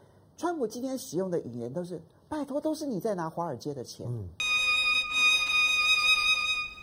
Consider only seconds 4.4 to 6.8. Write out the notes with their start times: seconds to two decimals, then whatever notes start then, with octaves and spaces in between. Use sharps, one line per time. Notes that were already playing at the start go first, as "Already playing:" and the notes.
Already playing: D#6
5.13 D#6
5.52 D#6